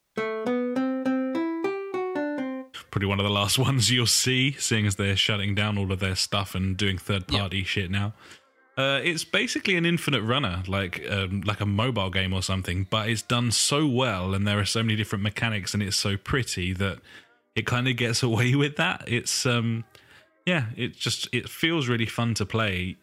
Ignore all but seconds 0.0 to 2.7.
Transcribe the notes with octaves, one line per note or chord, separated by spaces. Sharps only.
A3
B3
C4
C4
E4
G4
F#4
D4
C4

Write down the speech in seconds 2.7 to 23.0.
probably one of the last ones you'll see, seeing as they're shutting down all of their stuff and doing third party yep. shit now. Uh, it's basically an infinite runner, like um, like a mobile game or something, but it's done so well, and there are so many different mechanics, and it's so pretty that it kind of gets away with that. It's um, yeah, it just it feels really fun to play.